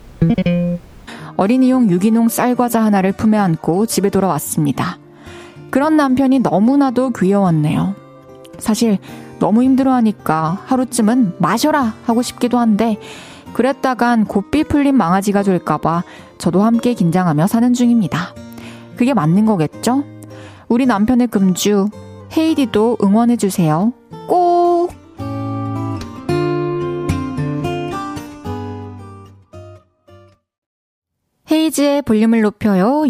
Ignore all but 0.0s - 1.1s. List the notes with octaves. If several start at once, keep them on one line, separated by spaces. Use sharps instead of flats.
E3
A#3
F#3
F3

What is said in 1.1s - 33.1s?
어린이용 유기농 쌀과자 하나를 품에 안고 집에 돌아왔습니다. 그런 남편이 너무나도 귀여웠네요. 사실 너무 힘들어하니까 하루쯤은 마셔라 하고 싶기도 한데 그랬다간 고삐 풀린 망아지가 될까봐 저도 함께 긴장하며 사는 중입니다. 그게 맞는 거겠죠? 우리 남편의 금주 헤이디도 응원해주세요. 꼭! 헤이즈의 볼륨을 높여요.